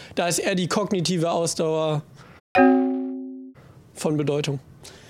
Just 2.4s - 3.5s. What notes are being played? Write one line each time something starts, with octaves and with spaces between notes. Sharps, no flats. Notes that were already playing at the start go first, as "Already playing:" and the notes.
C4 F#4 C#5 F#5